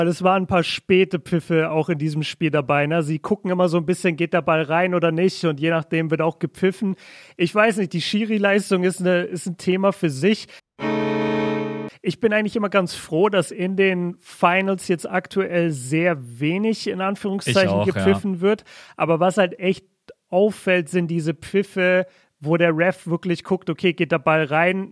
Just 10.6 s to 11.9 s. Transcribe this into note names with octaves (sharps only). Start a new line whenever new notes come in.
C#3 A3 D#4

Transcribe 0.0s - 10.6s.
weil es waren ein paar späte Pfiffe auch in diesem Spiel dabei. Ne? Sie gucken immer so ein bisschen, geht der Ball rein oder nicht und je nachdem wird auch gepfiffen. Ich weiß nicht, die Schiri-Leistung ist, ist ein Thema für sich.